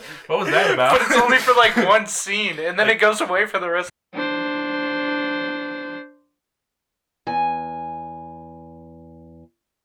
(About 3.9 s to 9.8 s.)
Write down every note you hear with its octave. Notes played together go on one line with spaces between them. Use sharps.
D4 C5
E2 G#5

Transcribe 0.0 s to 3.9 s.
what was that about? but it's only for like one scene, and then it goes away for the rest